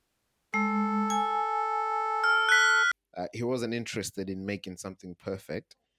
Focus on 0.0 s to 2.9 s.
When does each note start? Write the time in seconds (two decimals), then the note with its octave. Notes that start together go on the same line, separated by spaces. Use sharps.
0.54 G#3 A4
1.10 G#5
2.24 F6
2.49 F#6 B6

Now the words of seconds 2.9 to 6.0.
uh, he wasn't interested in making something perfect